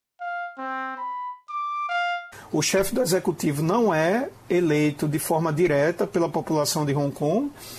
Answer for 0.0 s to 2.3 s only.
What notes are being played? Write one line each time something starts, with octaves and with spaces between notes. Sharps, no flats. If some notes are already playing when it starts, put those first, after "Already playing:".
F5
C4
B5
D6
F5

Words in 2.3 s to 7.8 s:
O chefe do executivo não é eleito de forma direta pela população de Hong Kong